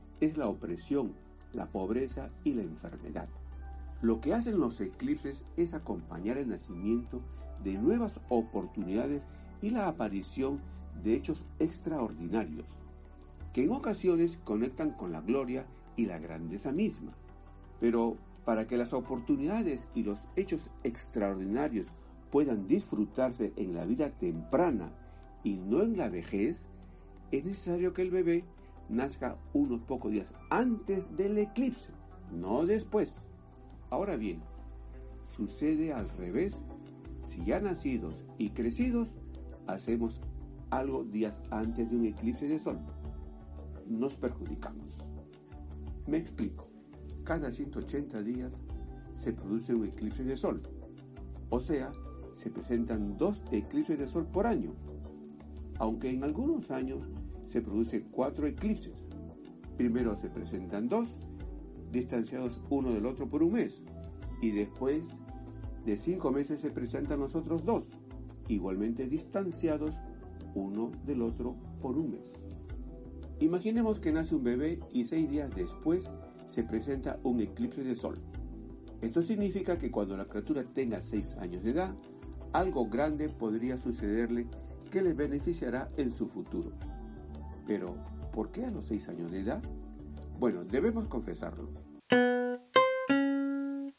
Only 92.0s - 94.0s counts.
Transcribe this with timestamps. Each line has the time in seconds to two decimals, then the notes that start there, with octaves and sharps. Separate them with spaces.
92.12 B3
92.76 C5
93.10 C#4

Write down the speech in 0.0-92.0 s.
es la opresión, la pobreza y la enfermedad. Lo que hacen los eclipses es acompañar el nacimiento de nuevas oportunidades y la aparición de hechos extraordinarios, que en ocasiones conectan con la gloria y la grandeza misma. Pero para que las oportunidades y los hechos extraordinarios puedan disfrutarse en la vida temprana y no en la vejez, es necesario que el bebé nazca unos pocos días antes del eclipse, no después. Ahora bien, sucede al revés. Si ya nacidos y crecidos, hacemos algo días antes de un eclipse de sol. Nos perjudicamos. Me explico. Cada 180 días se produce un eclipse de sol. O sea, se presentan dos eclipses de sol por año. Aunque en algunos años se produce cuatro eclipses. Primero se presentan dos distanciados uno del otro por un mes. Y después de cinco meses se presentan los otros dos, igualmente distanciados uno del otro por un mes. Imaginemos que nace un bebé y seis días después se presenta un eclipse de sol. Esto significa que cuando la criatura tenga seis años de edad, algo grande podría sucederle que le beneficiará en su futuro. Pero, ¿por qué a los seis años de edad? Bueno, debemos confesarlo.